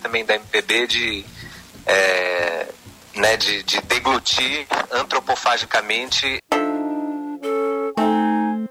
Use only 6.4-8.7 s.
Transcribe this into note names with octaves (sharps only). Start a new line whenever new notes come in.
F3 D4 D#4 A4 E5
C#4 A4
A3 C4 D#4 G#5